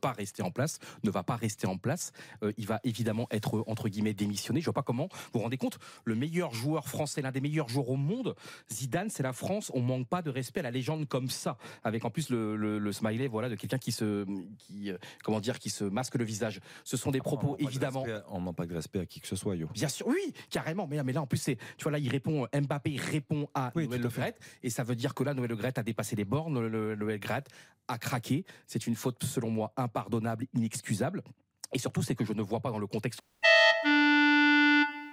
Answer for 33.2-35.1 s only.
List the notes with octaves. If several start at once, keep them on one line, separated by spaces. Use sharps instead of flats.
D#5 E5 A5
D4